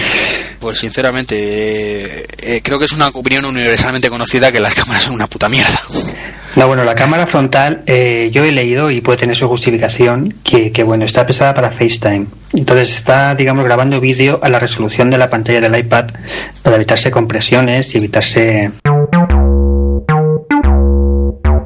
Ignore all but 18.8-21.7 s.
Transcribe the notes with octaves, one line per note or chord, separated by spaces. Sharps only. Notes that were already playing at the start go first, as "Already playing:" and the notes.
D3
F3
C#2
D#3
D4
C#2
D2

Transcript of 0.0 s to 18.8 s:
Pues sinceramente, eh, eh, creo que es una opinión universalmente conocida que las cámaras son una puta mierda. No, bueno, la cámara frontal, eh, yo he leído y puede tener su justificación, que, que, bueno, está pesada para FaceTime. Entonces está, digamos, grabando vídeo a la resolución de la pantalla del iPad para evitarse compresiones y evitarse...